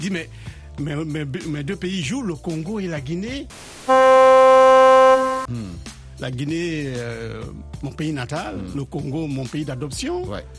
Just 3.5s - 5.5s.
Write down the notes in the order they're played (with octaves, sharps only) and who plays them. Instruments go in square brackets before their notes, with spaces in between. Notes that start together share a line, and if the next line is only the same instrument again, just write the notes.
[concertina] C4